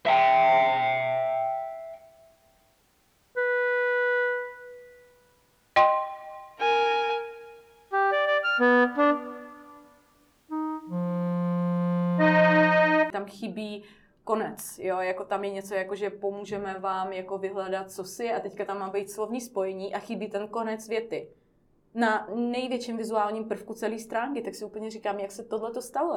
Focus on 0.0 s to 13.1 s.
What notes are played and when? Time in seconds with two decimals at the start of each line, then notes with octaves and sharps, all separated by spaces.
0.07 E5 G5
3.37 B4
5.76 D#5 G5 C6
6.60 A#4 G#5
7.93 G4
8.12 D5
8.27 D5
8.44 F6
8.60 B3
8.97 D4
10.51 D#4
10.89 F3
12.20 D#4 D#5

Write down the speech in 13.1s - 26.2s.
tam chybí konec, jo, jako tam je něco jako, že pomůžeme vám jako vyhledat co si a teďka tam má být slovní spojení a chybí ten konec věty. Na největším vizuálním prvku celé stránky, tak si úplně říkám, jak se tohle to stalo,